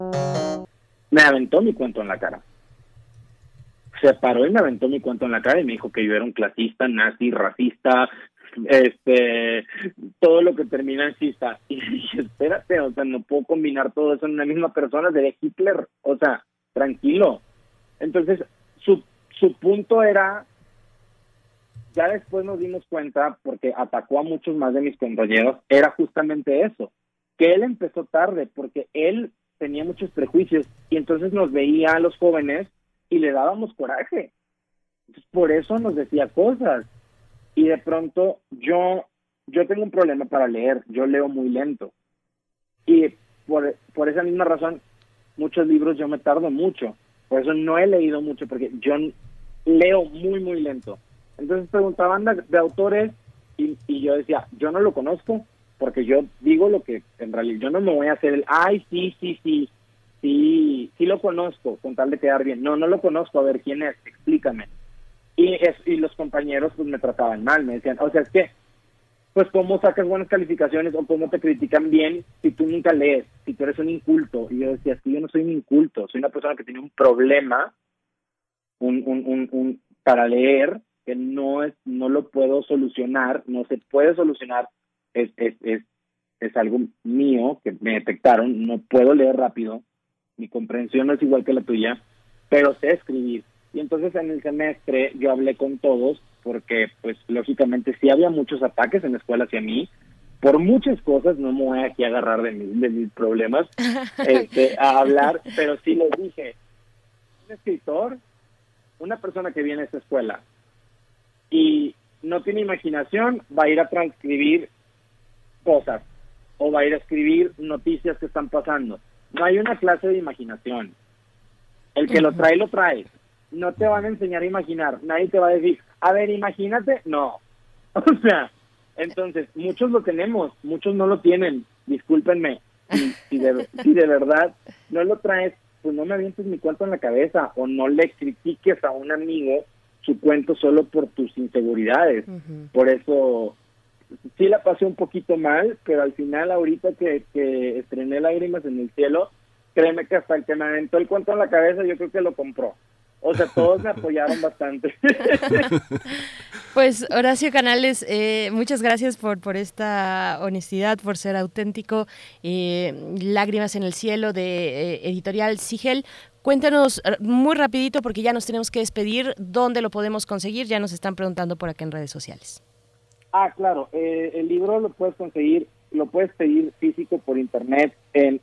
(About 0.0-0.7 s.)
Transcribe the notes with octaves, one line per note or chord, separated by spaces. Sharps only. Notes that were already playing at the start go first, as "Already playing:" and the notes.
Already playing: F#3
C#3
D#3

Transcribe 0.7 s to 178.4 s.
me aventó mi cuento en la cara. Se paró y me aventó mi cuento en la cara y me dijo que yo era un clasista, nazi, racista, este, todo lo que termina en cista. Y dije, espérate, o sea, no puedo combinar todo eso en una misma persona, de Hitler, o sea, tranquilo. Entonces, su, su punto era, ya después nos dimos cuenta, porque atacó a muchos más de mis compañeros, era justamente eso, que él empezó tarde, porque él tenía muchos prejuicios y entonces nos veía a los jóvenes y le dábamos coraje. Entonces, por eso nos decía cosas. Y de pronto yo yo tengo un problema para leer, yo leo muy lento. Y por, por esa misma razón, muchos libros yo me tardo mucho. Por eso no he leído mucho, porque yo leo muy, muy lento. Entonces preguntaban de, de autores y, y yo decía, yo no lo conozco, porque yo digo lo que en realidad, yo no me voy a hacer el, ay, sí, sí, sí, sí, sí lo conozco, con tal de quedar bien. No, no lo conozco, a ver quién es, explícame. Y, es, y los compañeros pues me trataban mal, me decían, o sea, es que, pues cómo sacas buenas calificaciones o cómo te critican bien si tú nunca lees, si tú eres un inculto. Y yo decía, que yo no soy un inculto, soy una persona que tiene un problema un, un, un, un, para leer que no es no lo puedo solucionar, no se puede solucionar, es, es, es, es algo mío que me detectaron, no puedo leer rápido, mi comprensión no es igual que la tuya, pero sé escribir. Y entonces en el semestre yo hablé con todos porque pues lógicamente sí había muchos ataques en la escuela hacia mí, por muchas cosas, no me voy aquí a agarrar de, mis de mis problemas este, a hablar, pero sí les dije, un escritor, una persona que viene a esta escuela y no tiene imaginación, va a ir a transcribir cosas o va a ir a escribir noticias que están pasando. No hay una clase de imaginación. El que lo trae, lo trae. No te van a enseñar a imaginar. Nadie te va a decir, a ver, imagínate. No. O sea, entonces, muchos lo tenemos, muchos no lo tienen. Discúlpenme. Si, si, de, si de verdad no lo traes, pues no me avientes mi cuento en la cabeza o no le critiques a un amigo su cuento solo por tus inseguridades. Por eso sí la pasé un poquito mal, pero al final ahorita que, que estrené Lágrimas en el Cielo, créeme que hasta el que me aventó el cuento en la cabeza yo creo que lo compró. O sea, todos me apoyaron bastante. Pues Horacio Canales, eh, muchas gracias por, por esta honestidad, por ser auténtico. Eh, Lágrimas en el cielo de eh, editorial Sigel. Cuéntanos eh, muy rapidito porque ya nos tenemos que despedir. ¿Dónde lo podemos conseguir? Ya nos están preguntando por acá en redes sociales. Ah, claro, eh, el libro lo puedes conseguir, lo puedes pedir físico por internet en